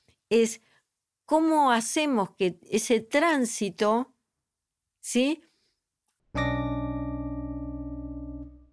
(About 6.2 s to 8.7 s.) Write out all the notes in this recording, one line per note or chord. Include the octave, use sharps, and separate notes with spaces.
B1 C#4 D4 D#5 D6 A#6